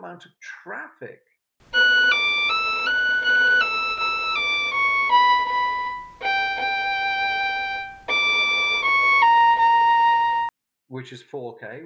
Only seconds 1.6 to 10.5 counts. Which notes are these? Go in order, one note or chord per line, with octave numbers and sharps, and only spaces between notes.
F#6
D6
E6
F#6
F#6
E6
E6
D6
C#6
B5
B5
G5
G5
D6
C#6
A#5
A#5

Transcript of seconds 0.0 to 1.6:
amount of traffic,